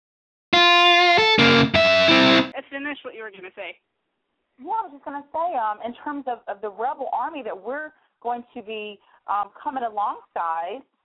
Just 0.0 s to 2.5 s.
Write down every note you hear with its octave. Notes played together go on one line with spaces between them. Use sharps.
F4
A4
C#3 A#3
F#2 E5
C4 E4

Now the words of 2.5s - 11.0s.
finish what you were going to say. Yeah, I was just going to say, um, in terms of, of the rebel army that we're going to be um, coming alongside,